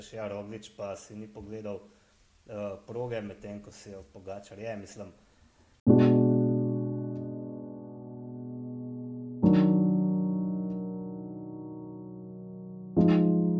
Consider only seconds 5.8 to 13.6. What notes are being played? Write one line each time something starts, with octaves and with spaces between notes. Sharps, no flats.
B2 G#3 D4 F#4
D#3 F#3 D4
F3 G#3 D#4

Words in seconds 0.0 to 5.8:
še ja, Roglič pa si ni pogledal uh, proge, medtem ko si jo pogačal. Je, mislim,